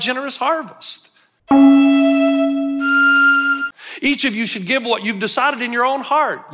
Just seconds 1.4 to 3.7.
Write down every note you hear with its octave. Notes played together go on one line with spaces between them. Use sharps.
C#4 E5
F6